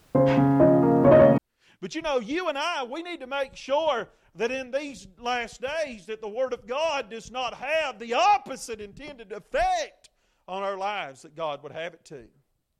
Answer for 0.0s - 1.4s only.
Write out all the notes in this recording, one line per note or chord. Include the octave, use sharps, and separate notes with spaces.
C#3 C5
C#3
F3 D#5
A#3
C#3 C#5
D#5
C#5